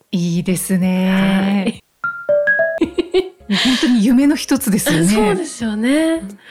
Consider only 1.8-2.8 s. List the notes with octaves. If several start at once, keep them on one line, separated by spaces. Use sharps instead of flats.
F6
D5
G#6
E5